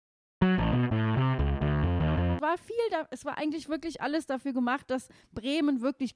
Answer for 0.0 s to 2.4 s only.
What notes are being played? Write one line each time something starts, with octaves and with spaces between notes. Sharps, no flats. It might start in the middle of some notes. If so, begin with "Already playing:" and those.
F#3
A1
B2
A2
C3
C#2
D2
F2
D#2
F2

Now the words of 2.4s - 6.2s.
war viel, da, es war eigentlich wirklich alles dafür gemacht, dass Bremen wirklich